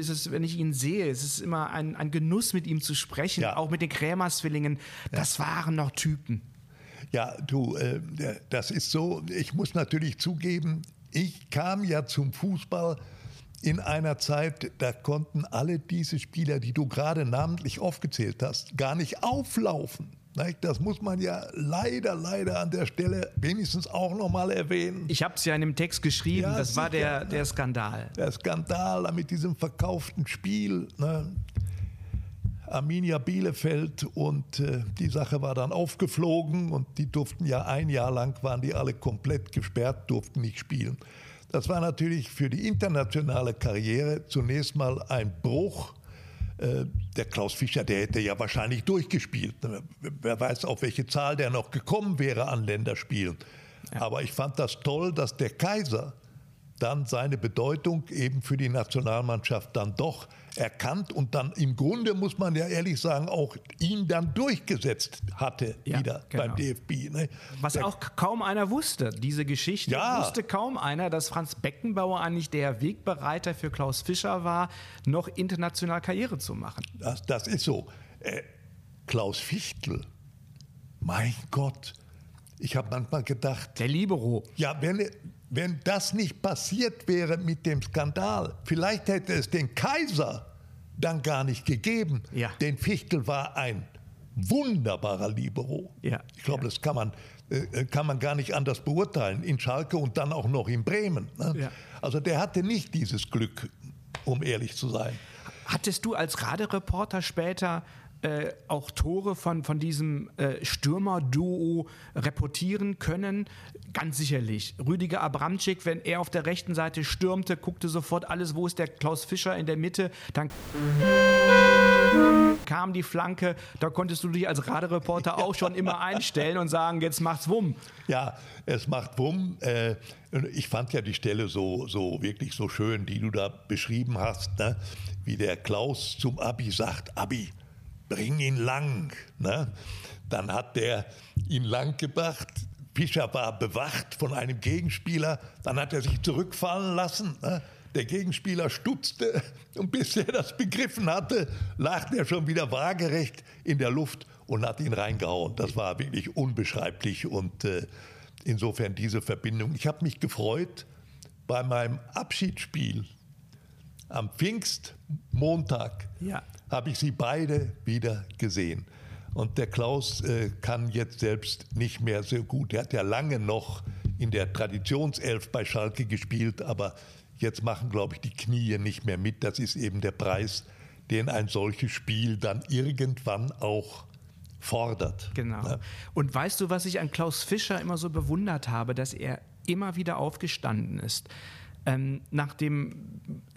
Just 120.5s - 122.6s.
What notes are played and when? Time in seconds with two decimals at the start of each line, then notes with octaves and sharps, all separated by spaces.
120.74 D3
121.03 G3 C5
121.47 B4
122.12 A3 D#4